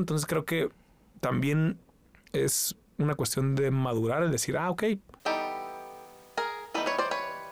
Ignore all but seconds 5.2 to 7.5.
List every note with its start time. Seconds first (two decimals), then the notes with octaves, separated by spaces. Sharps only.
5.25 E3 G3 B3 D#4 G4 A4
6.37 G#4 A#4
6.74 E3 G3 B3 D#4 A4 B4
6.86 B4 C#5
6.98 C5 D5
7.11 B4 C#5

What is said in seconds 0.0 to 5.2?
Entonces creo que también es una cuestión de madurar, el decir, ah, ok,